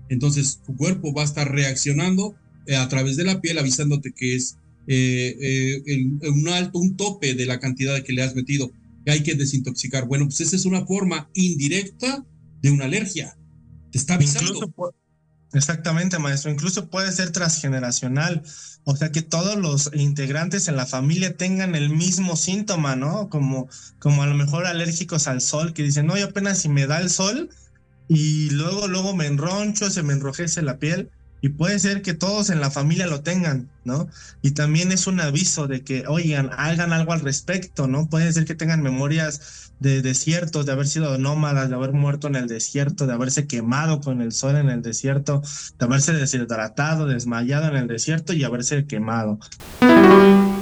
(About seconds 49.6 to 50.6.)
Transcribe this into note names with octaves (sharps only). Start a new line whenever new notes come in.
B3
E4
G3
F#4
G3